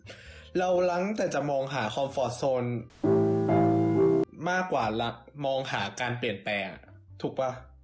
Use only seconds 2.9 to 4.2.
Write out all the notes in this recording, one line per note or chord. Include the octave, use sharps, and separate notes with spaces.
A2 E3 G3 G4
A2 E3 G3 F5
C3 E3 G3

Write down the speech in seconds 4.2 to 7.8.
มากกว่าละมองหาการเปลี่ยนแปลงอะถูกป่ะ